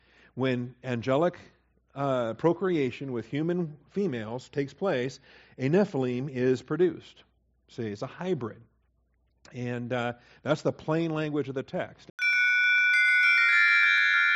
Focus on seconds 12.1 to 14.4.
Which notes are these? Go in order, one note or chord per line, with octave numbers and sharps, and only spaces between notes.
F#6 D7
F#6 C#7
F#6
F#6
F#6
F#6 C7
F#6 C#7
F6 D7
F6 A#6
G#6
F6 A6
F6 G#6
G6 G#6
G6 G#6
F6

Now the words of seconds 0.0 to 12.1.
When angelic uh, procreation with human females takes place, a Nephilim is produced. See, it's a hybrid. And uh, that's the plain language of the text.